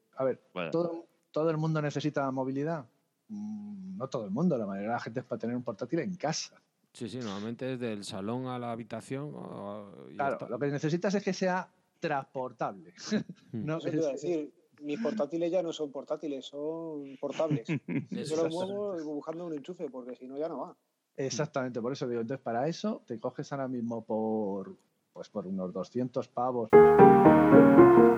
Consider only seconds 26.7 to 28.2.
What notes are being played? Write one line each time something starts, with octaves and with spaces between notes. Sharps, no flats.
D#2 G#4
C#3 G3 A#3 G4
D#2 D#4
C#3 G3 A#3 C#4
C2 F4
A#3